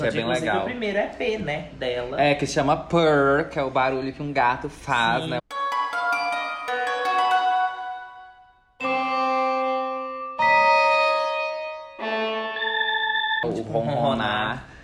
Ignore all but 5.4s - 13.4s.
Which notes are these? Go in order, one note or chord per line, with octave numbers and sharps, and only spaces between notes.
C#5
B5
F5
D6
D#5
B3
C#5
F#4
B5
F#5
C4 D6 E7
C#5 D#5 A#5 B6
A3
A5 A6